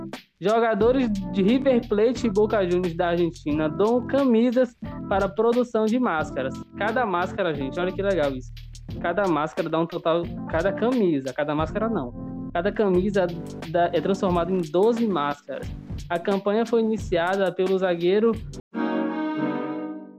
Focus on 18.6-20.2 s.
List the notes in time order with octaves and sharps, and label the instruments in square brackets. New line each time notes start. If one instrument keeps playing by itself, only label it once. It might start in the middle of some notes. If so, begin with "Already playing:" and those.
[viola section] F#3 A#3 C#4 D#4
D#4
D3 G3 B3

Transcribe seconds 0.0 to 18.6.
Jogadores de River Plate e Boca Juniors da Argentina doam camisas para produção de máscaras. Cada máscara, gente, olha que legal isso. Cada máscara dá um total. Cada camisa, cada máscara não. Cada camisa é transformada em 12 máscaras. A campanha foi iniciada pelo zagueiro